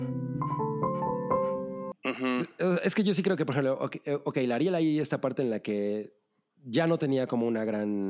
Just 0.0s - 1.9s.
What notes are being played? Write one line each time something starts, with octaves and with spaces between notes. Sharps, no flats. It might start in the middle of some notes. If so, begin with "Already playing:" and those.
Already playing: C3 B3 C4 B4
E3
D3
C6
B5
A3 A4 A5
F#3 C5 C6
A5
C4 B4 B5
G3 C5 C6
C4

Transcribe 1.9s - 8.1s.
Es que yo sí creo que, por ejemplo, ok, eh, ok, la Ariel ahí esta parte en la que ya no tenía como una gran,